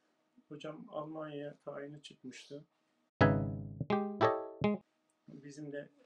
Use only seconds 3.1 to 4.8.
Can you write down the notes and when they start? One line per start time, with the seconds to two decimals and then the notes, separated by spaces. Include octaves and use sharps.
3.21 G#1 C#3 D#4 B4 E5 G#5
3.90 G#3 G4
4.21 E4 G4 A4 C#5 D#5
4.64 G#3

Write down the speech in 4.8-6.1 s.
Bizim de